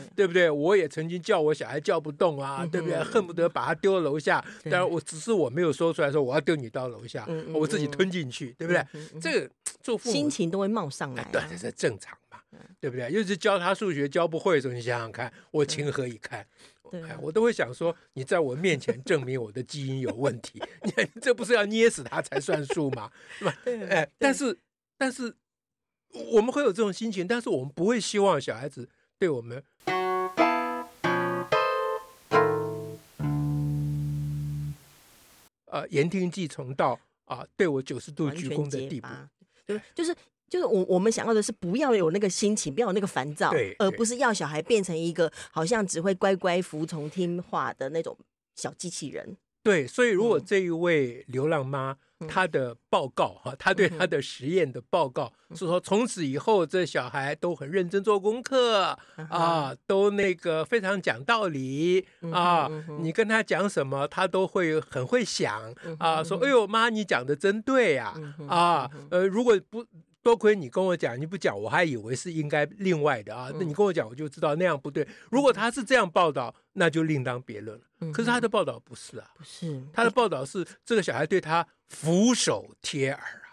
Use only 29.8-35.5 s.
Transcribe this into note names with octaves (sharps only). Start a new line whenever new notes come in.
F#3 F#4
B3 E4 C5 F5 A5
B2 F3 C#4
A4 B4 C5 D#5
A2 D#3 A3 E4 F4 A#4
D2 D3